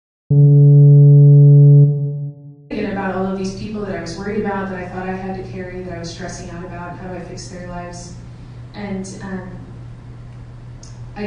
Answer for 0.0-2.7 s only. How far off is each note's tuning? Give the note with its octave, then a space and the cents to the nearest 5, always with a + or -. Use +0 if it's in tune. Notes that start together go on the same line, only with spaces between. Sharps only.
D3 -40